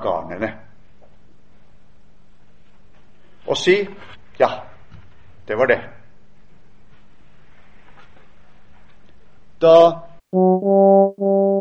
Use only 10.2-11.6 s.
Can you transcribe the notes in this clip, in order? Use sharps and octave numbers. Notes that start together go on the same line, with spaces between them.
F#3
G3
G3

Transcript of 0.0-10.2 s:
garnene. Og si ja, det var det. Da